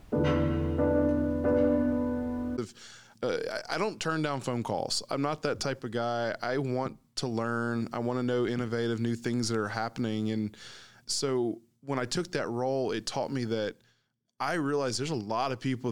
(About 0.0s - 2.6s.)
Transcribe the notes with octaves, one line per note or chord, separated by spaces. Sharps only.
E2 D3 A3 B3 D4
B3 D4
B3 D4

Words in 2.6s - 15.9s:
of. Uh, I I don't turn down phone calls. I'm not that type of guy. I want to learn. I want to know innovative new things that are happening. And so when I took that role, it taught me that I realized there's a lot of people